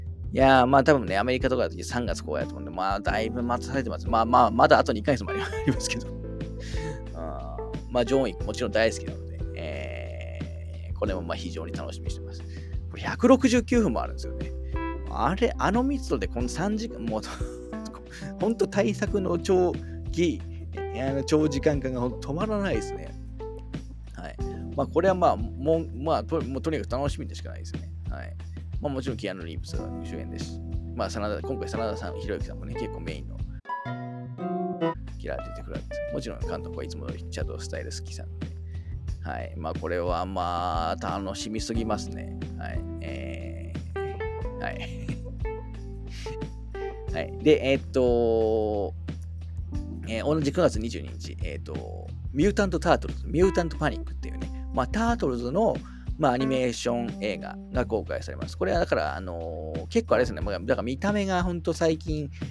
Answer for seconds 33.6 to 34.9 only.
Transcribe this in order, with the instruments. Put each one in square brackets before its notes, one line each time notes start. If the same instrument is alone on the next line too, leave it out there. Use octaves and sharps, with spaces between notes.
[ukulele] C#5 B5
[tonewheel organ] B2 [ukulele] D#5 F5
[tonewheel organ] F3 F#3 [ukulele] D#4 C5 F5
[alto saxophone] E3 [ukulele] D#4 F#4 B5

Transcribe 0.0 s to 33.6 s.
いやー、まあ多分ね、アメリカとかだと3月公開だと思うんで、まあだいぶ待たされてます。まあまあ、まだあと2ヶ月もあり ますけど。あまあ、ジョン・ウィックもちろん大好きなので、えー、これもまあ非常に楽しみにしてます。これ169分もあるんですよね。あれ、あの密度でこの3時間、もう 本当対策の長期、あの長時間感が止まらないですね。はい。まあ、これはまあ、もう、まあと、もうとにかく楽しみでしかないですね。はい。まあ、もちろん、キアヌ・リーブスが主演ですし、まあ、真田、今回、真田さん、ひろゆきさんもね、結構メインの